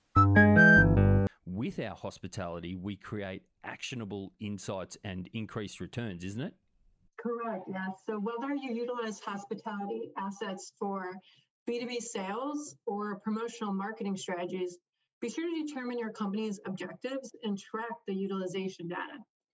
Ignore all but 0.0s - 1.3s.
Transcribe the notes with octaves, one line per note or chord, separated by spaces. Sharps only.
G2 E6
G#3 G#6
E3 G6
G1
G2